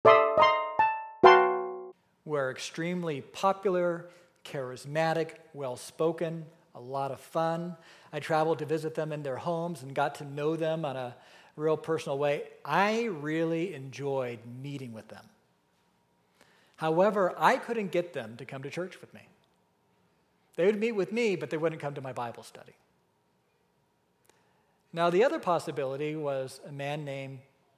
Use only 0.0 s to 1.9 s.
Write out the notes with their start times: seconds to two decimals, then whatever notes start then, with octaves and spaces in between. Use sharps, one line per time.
0.05 A4 D5 E5 C6 D#6
0.38 D#5 A#5 C6
0.79 A5
1.24 F#4 B4 F5 G5 A5 C6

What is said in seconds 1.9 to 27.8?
were extremely popular charismatic, well spoken, a lot of fun. I traveled to visit them in their homes and got to know them on a real personal way. I really enjoyed meeting with them. However, I couldn't get them to come to church with me. They would meet with me, but they wouldn't come to my Bible study. Now, the other possibility was a man named